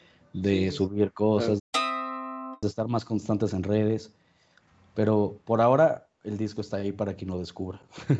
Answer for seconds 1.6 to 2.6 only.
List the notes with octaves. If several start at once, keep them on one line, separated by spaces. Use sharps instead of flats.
C4 E5 D#6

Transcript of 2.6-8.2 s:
de estar más constantes en redes. Pero por ahora el disco está ahí para quien lo descubra.